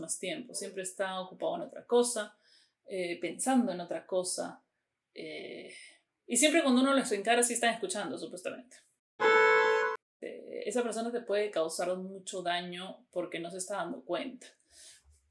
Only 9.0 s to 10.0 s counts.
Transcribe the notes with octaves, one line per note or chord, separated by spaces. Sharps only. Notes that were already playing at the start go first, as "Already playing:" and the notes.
A4 B4 C#5 C6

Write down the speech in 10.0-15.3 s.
Esa persona te puede causar mucho daño porque no se está dando cuenta.